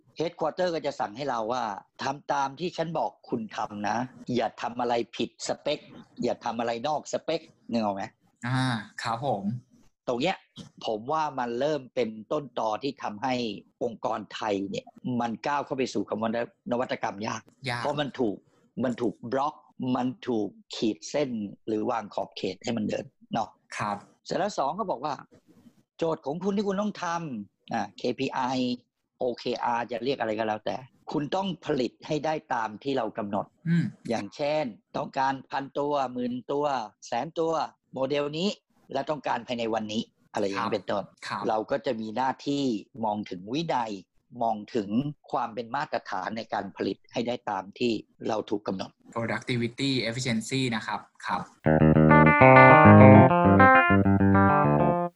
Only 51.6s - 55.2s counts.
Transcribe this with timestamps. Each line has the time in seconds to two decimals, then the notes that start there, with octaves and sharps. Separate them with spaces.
51.66 D#2
51.81 D#2
51.96 D#2
52.11 D4
52.26 D4
52.41 C3
52.56 D4
52.70 D#3
52.85 G#2
53.00 C3
53.15 F3
53.30 F3
53.45 G2
53.60 C4
53.75 F4
53.90 G2
54.05 G2
54.20 G2
54.35 G3
54.49 D3
54.64 D2
54.80 F3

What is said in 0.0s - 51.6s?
เฮดค q u เตอร์ก็จะสั่งให้เราว่า ทำตามที่ฉันบอกคุณทำนะอย่าทำอะไรผิดสเปคอย่าทำอะไรนอกสเปคนึกออกไหมอ่าครับผมตรงเนี้ยผมว่ามันเริ่มเป็นต้นตอที่ทำให้องค์กรไทยเนี่ยมันก้าวเข้าไปสู่คำว่านวัตกรรมยากยากเพราะมันถูกมันถูกบล็อกมันถูกขีดเส้นหรือวางขอบเขตให้มันเดินเนาะครับเสร็จแล้วสองก็บอกว่า โจทย์ของคุณที่คุณต้องทำอ่า KPI OKR จะเรียกอะไรก็แล้วแต่ คุณต้องผลิตให้ได้ตามที่เรากำหนดอืมอย่างเช่นต้องการพันตัวหมื่นตัวแสนตัวโมเดลนี้และต้องการภายในวันนี้อะไรอย่างนี้เป็นต้นเราก็จะมีหน้าที่มองถึงวินัยมองถึงความเป็นมาตรฐานในการผลิตให้ได้ตามที่ เราถูกกำหนด productivity efficiency นะครับ ครับ